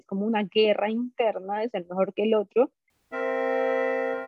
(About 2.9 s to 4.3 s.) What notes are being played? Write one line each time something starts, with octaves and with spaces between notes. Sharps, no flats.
C4 A#4 E5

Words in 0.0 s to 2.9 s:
como una guerra interna de ser mejor que el otro